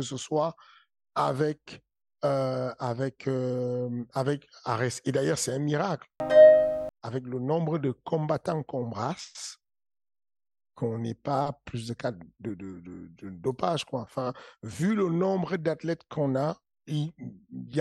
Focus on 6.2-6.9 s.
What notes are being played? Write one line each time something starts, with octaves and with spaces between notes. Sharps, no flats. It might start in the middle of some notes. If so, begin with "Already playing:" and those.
Already playing: C3 D#3 C4 D#4
C5 D#5